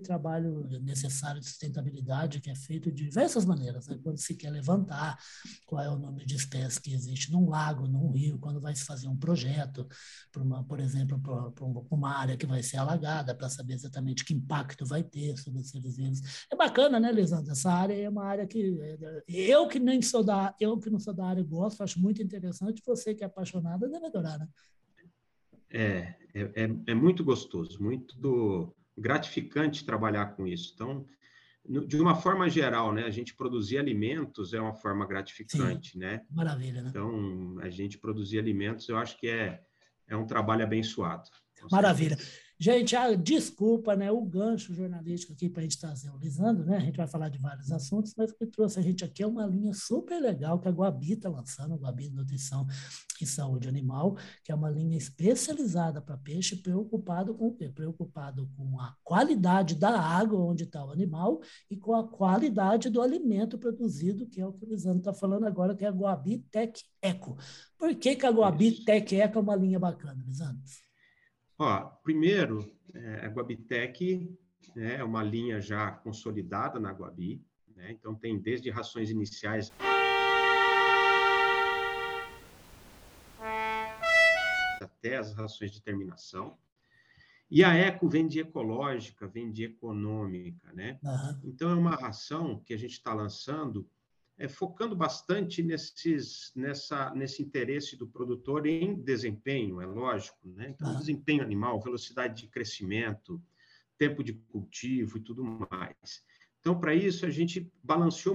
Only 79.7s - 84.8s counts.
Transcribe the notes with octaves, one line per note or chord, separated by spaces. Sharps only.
G4 A#4
A3
E5
F#5